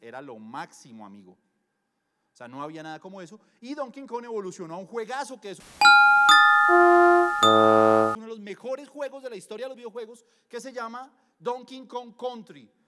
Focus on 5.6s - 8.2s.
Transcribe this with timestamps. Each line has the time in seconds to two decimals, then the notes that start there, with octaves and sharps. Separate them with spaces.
5.81 G#5 F6
6.29 D#6 A6
6.70 F4
7.43 A2 D#6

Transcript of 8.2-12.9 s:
uno de los mejores juegos de la historia de los videojuegos, que se llama Donkey Kong Country,